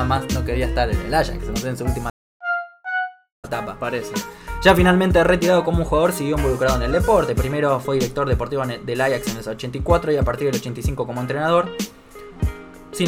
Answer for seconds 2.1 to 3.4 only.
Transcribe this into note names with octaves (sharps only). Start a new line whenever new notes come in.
F5
F#5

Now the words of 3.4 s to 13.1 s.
etapa. Parece. Ya finalmente retirado como un jugador, siguió involucrado en el deporte. Primero fue director deportivo del Ajax en el 84 y a partir del 85 como entrenador sin